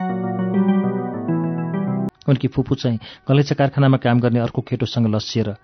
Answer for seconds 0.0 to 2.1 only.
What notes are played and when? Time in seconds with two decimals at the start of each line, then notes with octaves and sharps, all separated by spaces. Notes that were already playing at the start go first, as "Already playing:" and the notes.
Already playing: F#3 F#4
0.09 A#2
0.24 A#2
0.39 F#3
0.54 G3
0.68 G3
0.84 B2
0.98 B2
1.14 A2
1.28 E3
1.44 E3
1.58 E3
1.74 G3
1.88 C3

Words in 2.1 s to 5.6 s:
उनकी फुपू चाहिँ गलैचा कारखानामा काम गर्ने अर्को केटोसँग लसिएर